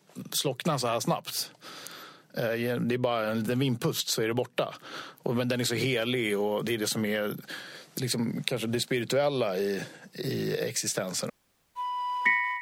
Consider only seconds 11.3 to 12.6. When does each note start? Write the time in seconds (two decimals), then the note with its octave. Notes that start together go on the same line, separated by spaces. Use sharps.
11.77 B5
12.25 A#6 B6 C#7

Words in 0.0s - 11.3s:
slockna så här snabbt. Eh, det är bara en liten vindpust så är det borta. Och, men den är så helig och det är det som är liksom, kanske det spirituella i, i existensen